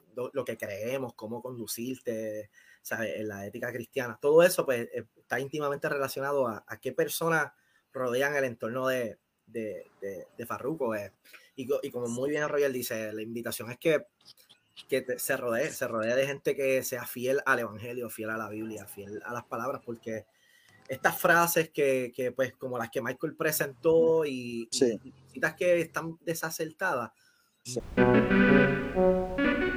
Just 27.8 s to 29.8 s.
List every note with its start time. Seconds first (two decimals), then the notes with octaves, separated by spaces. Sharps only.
27.97 B2 G3 B3
28.14 A3 C#4
28.30 G3 B3
28.47 C#3
28.95 F#3
29.38 C#4
29.44 B3 D4
29.61 F#4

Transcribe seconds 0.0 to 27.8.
lo, lo que creemos, cómo conducirte, sabes, en la ética cristiana. Todo eso, pues, eh, está íntimamente relacionado a, a qué personas rodean el entorno de, de, de, de Farruko. eh. Y, y como muy bien Royal dice, la invitación es que, que te- se rodee, se rodee de gente que sea fiel al evangelio, fiel a la Biblia, fiel a las palabras, porque estas frases que, que, pues, como las que Michael presentó y, Sí. y citas que están desacertadas, Sí.